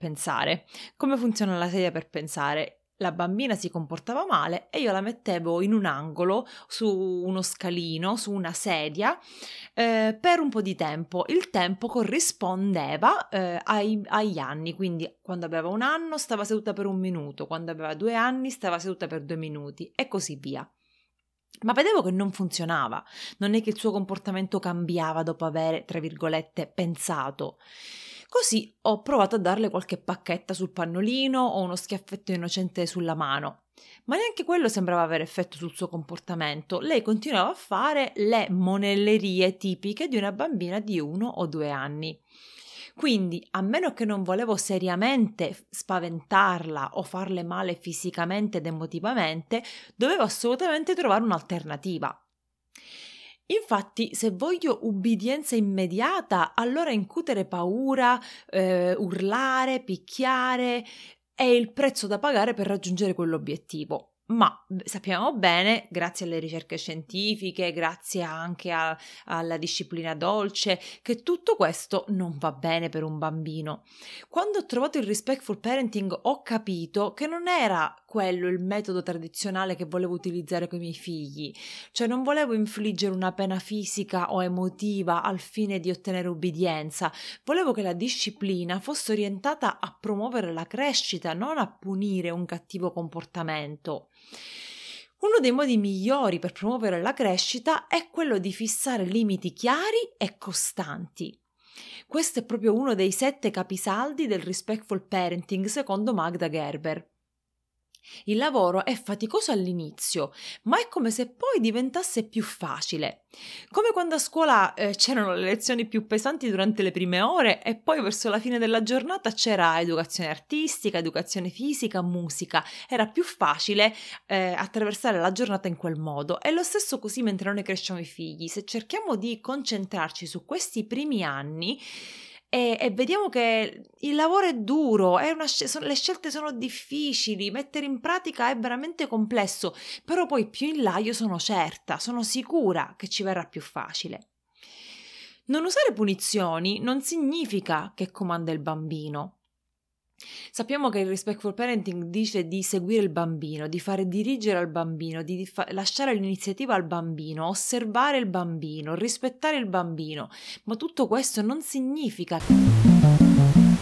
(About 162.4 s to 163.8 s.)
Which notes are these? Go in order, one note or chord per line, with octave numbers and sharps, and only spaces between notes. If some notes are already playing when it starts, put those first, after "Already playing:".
G3 C4
A2
F3 A#3
D3
F3 A#3 C#4
C#3
F3 A#3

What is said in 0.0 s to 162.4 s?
pensare. Come funziona la sedia per pensare? La bambina si comportava male e io la mettevo in un angolo, su uno scalino, su una sedia, eh, per un po' di tempo. Il tempo corrispondeva eh, ai, agli anni, quindi quando aveva un anno stava seduta per un minuto, quando aveva due anni stava seduta per due minuti e così via. Ma vedevo che non funzionava, non è che il suo comportamento cambiava dopo aver, tra virgolette, pensato. Così ho provato a darle qualche pacchetta sul pannolino o uno schiaffetto innocente sulla mano. Ma neanche quello sembrava avere effetto sul suo comportamento. Lei continuava a fare le monellerie tipiche di una bambina di uno o due anni. Quindi, a meno che non volevo seriamente spaventarla o farle male fisicamente ed emotivamente, dovevo assolutamente trovare un'alternativa. Infatti, se voglio ubbidienza immediata, allora incutere paura, eh, urlare, picchiare è il prezzo da pagare per raggiungere quell'obiettivo ma sappiamo bene, grazie alle ricerche scientifiche, grazie anche a, alla disciplina dolce, che tutto questo non va bene per un bambino. Quando ho trovato il respectful parenting ho capito che non era quello il metodo tradizionale che volevo utilizzare con i miei figli, cioè non volevo infliggere una pena fisica o emotiva al fine di ottenere ubbidienza, volevo che la disciplina fosse orientata a promuovere la crescita, non a punire un cattivo comportamento. Uno dei modi migliori per promuovere la crescita è quello di fissare limiti chiari e costanti. Questo è proprio uno dei sette capisaldi del respectful parenting secondo Magda Gerber. Il lavoro è faticoso all'inizio, ma è come se poi diventasse più facile. Come quando a scuola eh, c'erano le lezioni più pesanti durante le prime ore e poi verso la fine della giornata c'era educazione artistica, educazione fisica, musica. Era più facile eh, attraversare la giornata in quel modo. E lo stesso così mentre noi cresciamo i figli. Se cerchiamo di concentrarci su questi primi anni, e, e vediamo che il lavoro è duro, è scel- le scelte sono difficili, mettere in pratica è veramente complesso, però poi più in là io sono certa, sono sicura che ci verrà più facile. Non usare punizioni non significa che comanda il bambino, Sappiamo che il respectful parenting dice di seguire il bambino, di fare dirigere al bambino, di fa- lasciare l'iniziativa al bambino, osservare il bambino, rispettare il bambino, ma tutto questo non significa